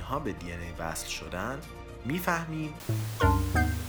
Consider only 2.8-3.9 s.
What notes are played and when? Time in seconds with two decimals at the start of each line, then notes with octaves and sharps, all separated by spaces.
2.89 A2
3.20 C2 F#2 D4 A#4 C6
3.54 D#2 G#2 B3 G6 C7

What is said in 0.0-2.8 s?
ها به ای وصل شدن می‌فهمیم